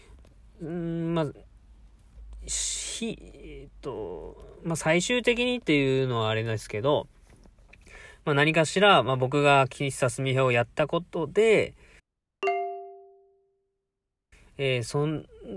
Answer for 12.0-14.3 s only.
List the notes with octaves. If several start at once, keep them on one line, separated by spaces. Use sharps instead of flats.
G4 F5